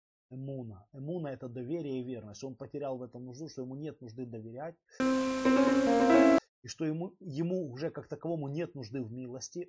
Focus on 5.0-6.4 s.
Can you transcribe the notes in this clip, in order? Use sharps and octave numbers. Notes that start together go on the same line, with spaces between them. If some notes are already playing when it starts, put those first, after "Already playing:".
Already playing: C4
C4
C#4
C4
A#3
C4
E4
C#4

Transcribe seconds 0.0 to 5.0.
Эмуна. Эмуна это доверие и верность. Он потерял в этом нужду, что ему нет нужды доверять,